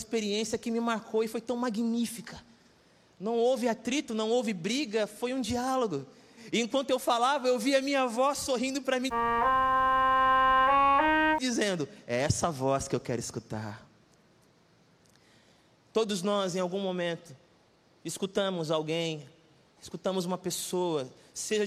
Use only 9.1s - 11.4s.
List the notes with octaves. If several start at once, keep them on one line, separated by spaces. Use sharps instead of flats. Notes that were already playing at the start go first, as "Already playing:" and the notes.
Already playing: A#3
C4
C#4
D#4